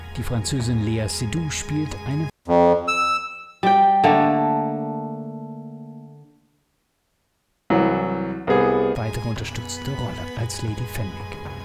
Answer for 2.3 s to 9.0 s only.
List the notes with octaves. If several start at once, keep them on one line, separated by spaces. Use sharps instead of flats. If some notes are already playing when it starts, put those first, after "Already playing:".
F2
E6
G3 G5
D3 A3 A#3
C2 E3 F#3
C2 G3 B3 G#4